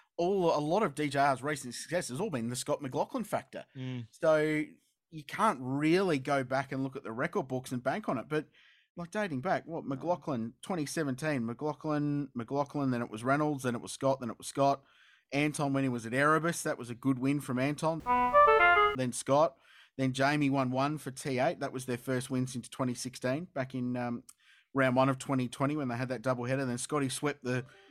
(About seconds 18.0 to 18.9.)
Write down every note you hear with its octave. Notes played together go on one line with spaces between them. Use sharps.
B3
D5
A4
F4
G#4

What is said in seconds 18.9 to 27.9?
Then Scott, then Jamie won one for T8. That was their first win since 2016, back in um, round one of 2020 when they had that double header. Then Scotty swept the